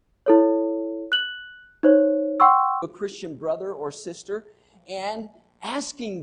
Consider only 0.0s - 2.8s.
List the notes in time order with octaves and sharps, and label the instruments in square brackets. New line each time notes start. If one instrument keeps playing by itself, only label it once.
[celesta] E4 A4 C#5
F#6 F#7
D#4 C5 C#5
F#5 G5 C6 C#6 E6